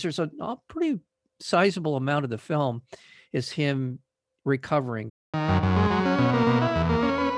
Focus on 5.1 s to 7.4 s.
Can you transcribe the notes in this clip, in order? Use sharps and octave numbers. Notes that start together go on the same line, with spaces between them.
D#3
F#2
F#2
G#3
F#3
C#4
B2
A#3
B2
E4
E2
A#3
C#4
B4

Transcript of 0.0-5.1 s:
there's a, a pretty sizable amount of the film is him recovering